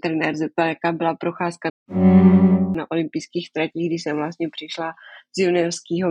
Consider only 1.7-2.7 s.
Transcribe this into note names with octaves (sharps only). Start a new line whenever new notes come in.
F#2 F#3 G3